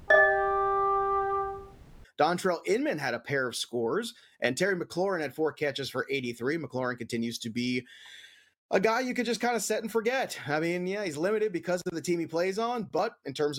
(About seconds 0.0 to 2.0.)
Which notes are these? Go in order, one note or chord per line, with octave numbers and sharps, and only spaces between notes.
G4 D#5